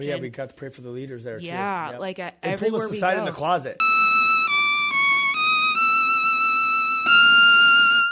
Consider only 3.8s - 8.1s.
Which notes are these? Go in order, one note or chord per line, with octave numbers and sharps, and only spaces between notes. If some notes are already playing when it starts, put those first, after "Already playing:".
Already playing: E6
D6
C#6
D#6
E6
F6